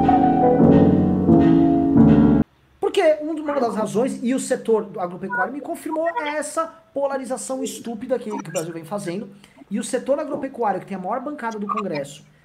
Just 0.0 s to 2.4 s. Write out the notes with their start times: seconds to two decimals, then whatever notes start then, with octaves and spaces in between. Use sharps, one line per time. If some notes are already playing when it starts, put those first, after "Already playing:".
Already playing: E1 E2 C#3 G5
0.08 F#5
0.43 B4
0.59 F#1 E2 D3 F#3 B3 A4
1.28 E2 C#3 E3
1.95 E1 D2 D3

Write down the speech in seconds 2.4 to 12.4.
porque uma das razões, e o setor do agropecuário me confirmou, é essa polarização estúpida que, que o Brasil vem fazendo. E o setor agropecuário, que tem a maior bancada do Congresso,